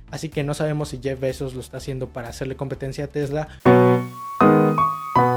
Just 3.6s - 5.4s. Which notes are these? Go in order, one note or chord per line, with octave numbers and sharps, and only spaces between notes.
B2 F#3 B3 C#6
D#3 G#3 B3 D#6
C#6
B2 B3 B5